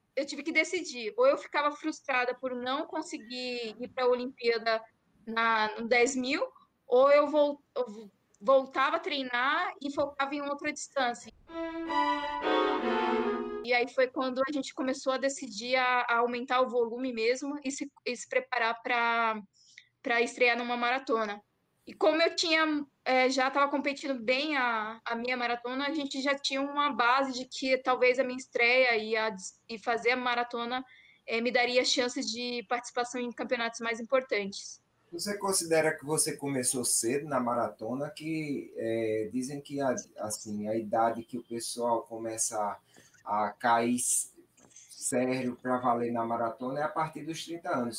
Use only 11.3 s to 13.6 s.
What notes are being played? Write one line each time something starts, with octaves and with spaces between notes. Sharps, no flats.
E4
D4 B5
C#4 D#4 F#4 G#4 A4 C5
A#3 B3 F4 F#4 A4
G#4